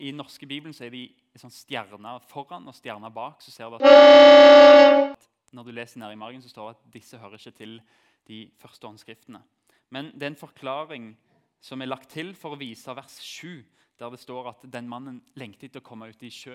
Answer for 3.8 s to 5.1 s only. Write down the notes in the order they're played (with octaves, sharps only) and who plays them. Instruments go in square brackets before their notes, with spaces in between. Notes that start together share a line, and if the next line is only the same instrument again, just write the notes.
[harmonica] C#4 D4